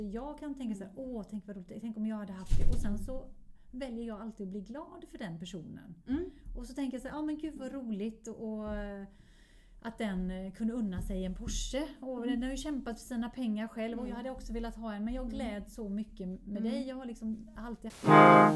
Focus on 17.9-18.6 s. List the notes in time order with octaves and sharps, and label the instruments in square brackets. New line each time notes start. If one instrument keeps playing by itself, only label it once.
[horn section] C3 F3 G#3 [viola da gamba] D#3